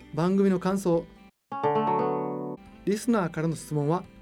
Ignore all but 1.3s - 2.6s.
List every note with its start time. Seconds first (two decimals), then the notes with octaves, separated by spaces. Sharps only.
1.52 C#4
1.63 D3
1.75 A3
1.87 F#3
1.99 B3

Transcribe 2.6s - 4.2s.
リスナーからの質問は